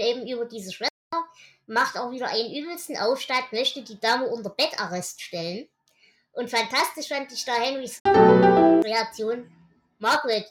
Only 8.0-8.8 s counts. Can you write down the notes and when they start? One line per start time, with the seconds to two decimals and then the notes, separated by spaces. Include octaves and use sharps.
8.05 G4
8.14 B2 F#3 A3 A4
8.28 B4
8.43 G4
8.57 E4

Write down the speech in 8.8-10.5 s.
Reaktion. Margaret,